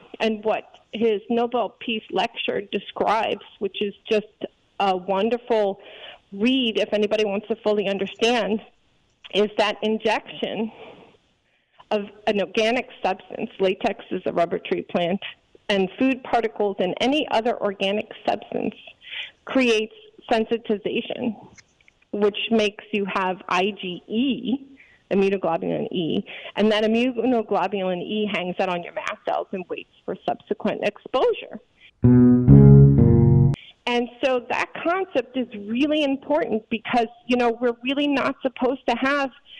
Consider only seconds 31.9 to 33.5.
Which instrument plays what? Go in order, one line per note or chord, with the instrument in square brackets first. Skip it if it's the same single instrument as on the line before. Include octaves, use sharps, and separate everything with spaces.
[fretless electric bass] B2
C#2 C#3 G#3
F#1 A#2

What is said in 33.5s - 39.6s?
And so that concept is really important because, you know, we're really not supposed to have